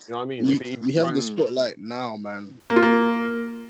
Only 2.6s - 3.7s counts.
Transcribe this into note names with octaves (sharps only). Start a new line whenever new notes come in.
A#3
F4
A#3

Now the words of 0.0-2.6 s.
You know what I mean? We, we have the spotlight now, man.